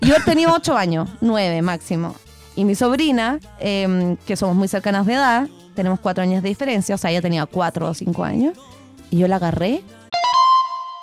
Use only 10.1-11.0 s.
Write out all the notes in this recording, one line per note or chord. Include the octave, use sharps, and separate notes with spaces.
F5
B5
C6